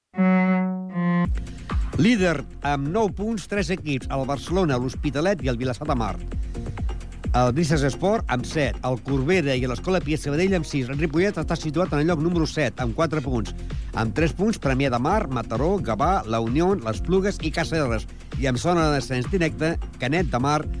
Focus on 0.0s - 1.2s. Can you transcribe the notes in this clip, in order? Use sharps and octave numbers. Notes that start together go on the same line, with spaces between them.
F#3
F3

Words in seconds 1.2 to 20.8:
Líder amb 9 punts, 3 equips, el Barcelona, l'Hospitalet i el Vilassar de Mar el Brises Esport amb 7, el Corbera i l'Escola Pia Sabadell amb 6. El Ripollet està situat en el lloc número 7, amb 4 punts. Amb 3 punts, Premià de Mar, Mataró, Gavà, La Unió, Les Plugues i Caceres. I amb zona de descens directe, Canet de Mar,